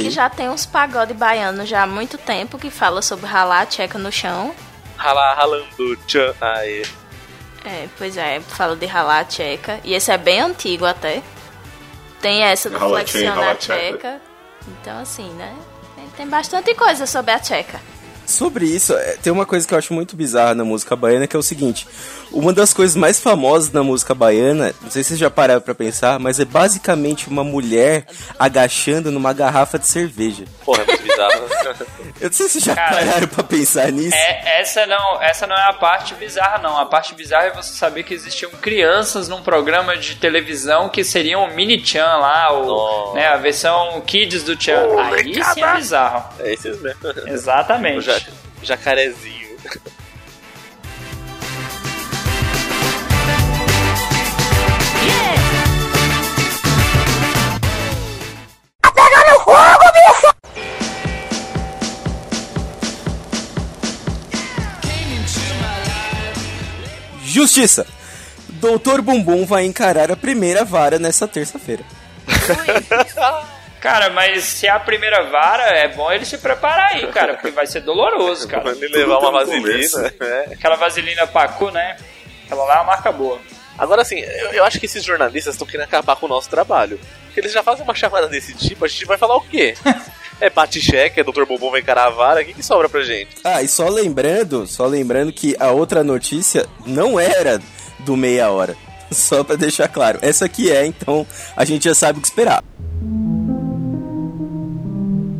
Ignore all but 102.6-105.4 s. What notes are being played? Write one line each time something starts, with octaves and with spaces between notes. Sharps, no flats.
E2
A3
E3
C4
B2
D#4
E3
D#4
C3
G3
D#3